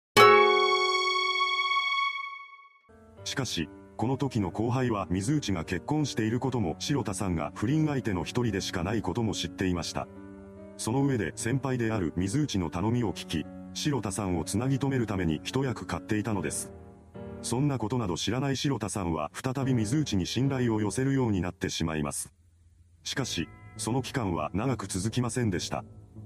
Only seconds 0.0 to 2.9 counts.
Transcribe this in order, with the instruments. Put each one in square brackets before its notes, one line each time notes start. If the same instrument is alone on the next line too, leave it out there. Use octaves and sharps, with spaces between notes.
[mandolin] F#4 E6 [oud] G#4 C#5 [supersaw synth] C#6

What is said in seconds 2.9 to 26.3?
しかし、この時の後輩は水内が結婚していることも白田さんが不倫相手の一人でしかないことも知っていました。その上で先輩である水内の頼みを聞き、白田さんをつなぎ止めるために一役買っていたのです。そんなことなど知らない白田さんは再び水内に信頼を寄せるようになってしまいます。しかし、その期間は長く続きませんでした。